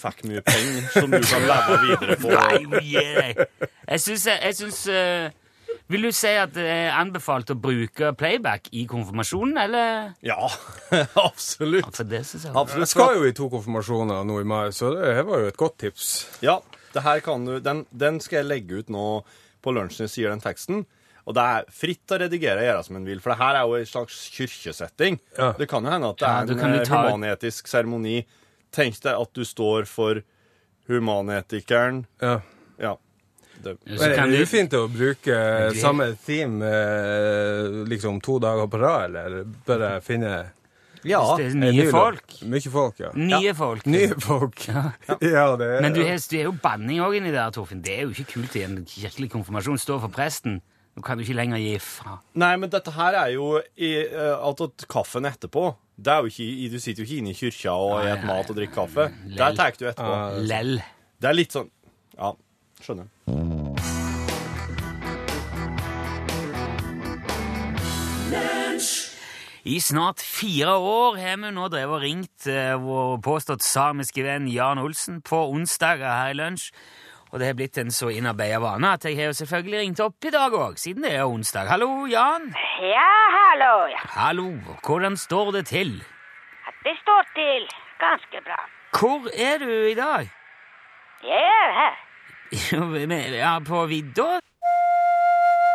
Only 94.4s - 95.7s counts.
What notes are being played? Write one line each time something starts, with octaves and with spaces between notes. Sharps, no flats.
F5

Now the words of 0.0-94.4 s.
fikk mye penger som du kan leve videre på. Nei, yeah. Jeg syns, jeg syns eh, Vil du si at det er anbefalt å bruke playback i konfirmasjonen, eller? Ja, absolutt. For det synes jeg Jeg skal jo i to konfirmasjoner nå i mai, så det her var jo et godt tips. Ja, det her kan du, den, den skal jeg legge ut nå på lunsjen, sier den teksten. Og det er fritt å redigere og gjøre som en vil, for det her er jo en slags kirkesetting. Ja. Det kan jo hende at det er en eh, ta- humanetisk seremoni. Tenk deg at du står for humanetikeren. Ja. Ja. Det, Så Men er det du- ufint å bruke okay. samme theme eh, liksom to dager på rad, eller bare finne ja. Det er nye folk. Mye folk, ja. Nye folk. Nye folk. Ja, det er Men du, har- er jo banning òg inni der, Torfinn. Det er jo ikke kult i en kirkelig konfirmasjon. Stå for presten. Nå kan du ikke lenger gi faen. Nei, men dette her er jo i, uh, at kaffen etterpå. Det er jo ikke, du sitter jo ikke inne i kyrkja og spiser spiser ja, mat og drikker kaffe. lell. Der tar du etterpå. Ja, Lell. Det er litt sånn Ja, skjønner. I snart fire år har vi nå drevet og ringt eh, vår påstått samiske venn Jan Olsen på onsdager her i lunsj. Og det har blitt en så innarbeida vane at jeg har jo selvfølgelig ringt opp i dag òg, siden det er onsdag. Hallo, Jan. Ja, hallo. Ja. Hallo. Hvordan står det til? Det står til ganske bra. Hvor er du i dag? Jeg er her. Ja, på vidda